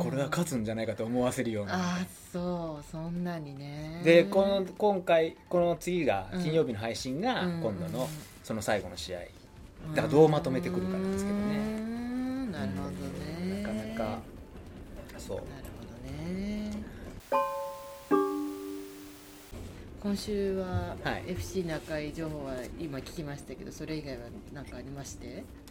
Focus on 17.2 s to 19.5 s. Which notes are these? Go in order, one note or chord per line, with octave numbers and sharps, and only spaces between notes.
C#5 A5 C6
D4 G4 D6